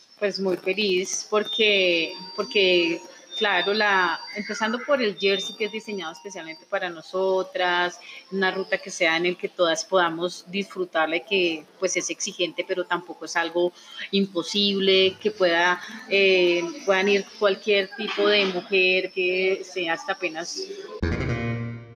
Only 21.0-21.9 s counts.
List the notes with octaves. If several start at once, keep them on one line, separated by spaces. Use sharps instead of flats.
E2
A#2
C3
A#2